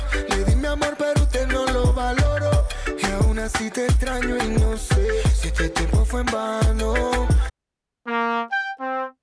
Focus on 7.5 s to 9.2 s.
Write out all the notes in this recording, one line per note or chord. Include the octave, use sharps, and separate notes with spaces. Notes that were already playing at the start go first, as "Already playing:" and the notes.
A#3
G5
C4